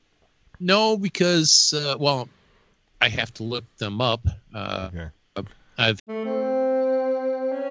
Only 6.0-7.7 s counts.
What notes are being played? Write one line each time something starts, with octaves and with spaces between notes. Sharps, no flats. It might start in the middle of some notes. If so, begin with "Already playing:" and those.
A3
C4
C#4